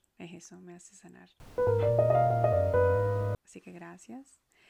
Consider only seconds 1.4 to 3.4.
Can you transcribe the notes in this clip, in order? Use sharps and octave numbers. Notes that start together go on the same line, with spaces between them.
B4
G#2 A#4
D5
A#2
D#5
B2 D#5
F5
A#2 F5
D#5
F#2 D5
F#2 B4
G#2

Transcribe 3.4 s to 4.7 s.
Así que gracias.